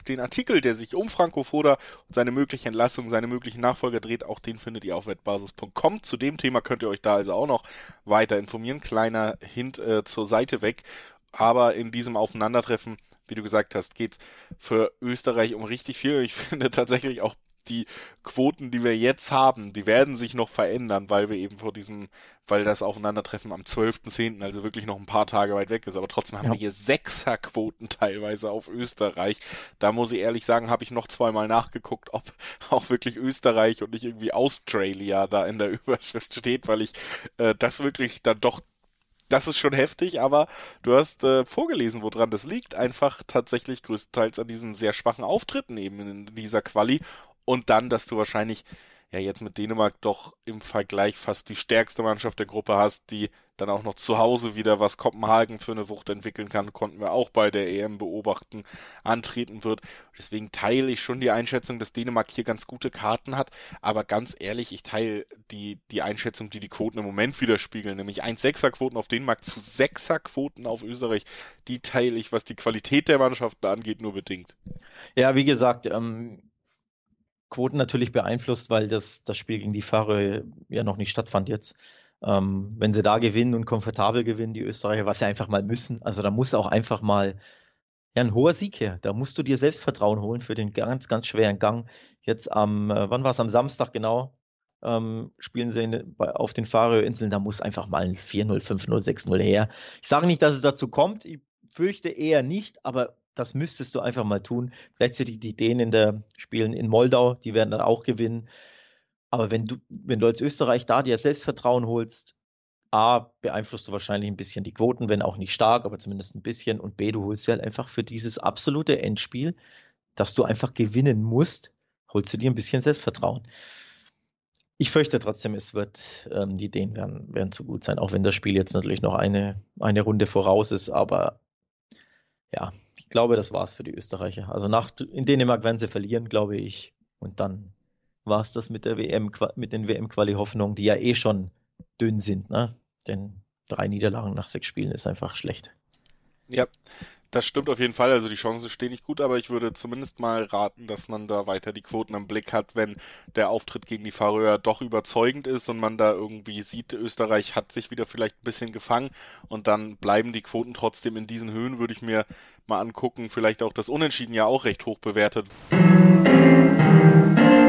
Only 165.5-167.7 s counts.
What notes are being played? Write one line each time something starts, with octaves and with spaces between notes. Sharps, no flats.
E3 F#3
E3 G3 A3 C4 C#4
D#3 E3 G3
A#3 D4 B4 C5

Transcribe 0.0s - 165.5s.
den Artikel, der sich um Franco Foda und seine mögliche Entlassung, seine möglichen Nachfolger dreht, auch den findet ihr auf wettbasis.com. Zu dem Thema könnt ihr euch da also auch noch weiter informieren. Kleiner Hint äh, zur Seite weg. Aber in diesem Aufeinandertreffen, wie du gesagt hast, geht's für Österreich um richtig viel. Ich finde tatsächlich auch die Quoten, die wir jetzt haben, die werden sich noch verändern, weil wir eben vor diesem, weil das Aufeinandertreffen am 12.10., also wirklich noch ein paar Tage weit weg ist. Aber trotzdem haben ja. wir hier Sechserquoten teilweise auf Österreich. Da muss ich ehrlich sagen, habe ich noch zweimal nachgeguckt, ob auch wirklich Österreich und nicht irgendwie Australia da in der Überschrift steht, weil ich äh, das wirklich dann doch das ist schon heftig, aber du hast äh, vorgelesen, woran das liegt. Einfach tatsächlich größtenteils an diesen sehr schwachen Auftritten eben in dieser Quali und dann, dass du wahrscheinlich ja jetzt mit Dänemark doch im Vergleich fast die stärkste Mannschaft der Gruppe hast, die dann auch noch zu Hause wieder, was Kopenhagen für eine Wucht entwickeln kann, konnten wir auch bei der EM beobachten, antreten wird. Deswegen teile ich schon die Einschätzung, dass Dänemark hier ganz gute Karten hat, aber ganz ehrlich, ich teile die, die Einschätzung, die die Quoten im Moment widerspiegeln, nämlich 1-6er-Quoten auf Dänemark zu 6er-Quoten auf Österreich, die teile ich, was die Qualität der Mannschaften angeht, nur bedingt. Ja, wie gesagt, ähm Quoten natürlich beeinflusst, weil das, das Spiel gegen die Fahrer ja noch nicht stattfand jetzt. Ähm, wenn sie da gewinnen und komfortabel gewinnen, die Österreicher, was sie einfach mal müssen. Also da muss auch einfach mal ja, ein hoher Sieg her. Da musst du dir Selbstvertrauen holen für den ganz, ganz schweren Gang. Jetzt am, äh, wann war es am Samstag genau? Ähm, spielen sie in, bei, auf den Färöerinseln, da muss einfach mal ein 4-0, 5-0, 6-0 her. Ich sage nicht, dass es dazu kommt, ich fürchte eher nicht, aber das müsstest du einfach mal tun. Gleichzeitig die Dänen in der spielen in Moldau, die werden dann auch gewinnen. Aber wenn du, wenn du als Österreich da dir Selbstvertrauen holst, A, beeinflusst du wahrscheinlich ein bisschen die Quoten, wenn auch nicht stark, aber zumindest ein bisschen. Und B, du holst dir halt einfach für dieses absolute Endspiel, dass du einfach gewinnen musst, holst du dir ein bisschen Selbstvertrauen. Ich fürchte trotzdem, es wird, ähm, die Dänen werden, werden zu gut sein, auch wenn das Spiel jetzt natürlich noch eine, eine Runde voraus ist, aber ja, ich glaube, das war's für die Österreicher. Also nach, in Dänemark werden sie verlieren, glaube ich. Und dann war es das mit der WM, mit den WM-Quali-Hoffnungen, die ja eh schon dünn sind, ne? Denn drei Niederlagen nach sechs Spielen ist einfach schlecht. Ja, das stimmt auf jeden Fall. Also die Chance steht nicht gut, aber ich würde zumindest mal raten, dass man da weiter die Quoten im Blick hat, wenn der Auftritt gegen die Färöer doch überzeugend ist und man da irgendwie sieht, Österreich hat sich wieder vielleicht ein bisschen gefangen und dann bleiben die Quoten trotzdem in diesen Höhen, würde ich mir mal angucken. Vielleicht auch das Unentschieden ja auch recht hoch bewertet,